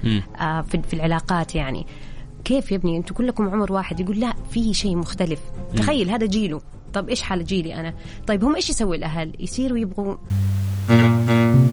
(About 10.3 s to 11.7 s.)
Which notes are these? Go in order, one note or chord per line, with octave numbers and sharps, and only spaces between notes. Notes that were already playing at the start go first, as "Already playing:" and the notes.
Already playing: G2
A#2
A#2
C3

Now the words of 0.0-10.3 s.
آه في, في العلاقات يعني. كيف يا ابني؟ أنتوا كلكم عمر واحد. يقول لا في شيء مختلف. تخيل هذا جيله. طب إيش حال جيلي أنا؟ طيب هم إيش يسوي الأهل؟ يصيروا يبغوا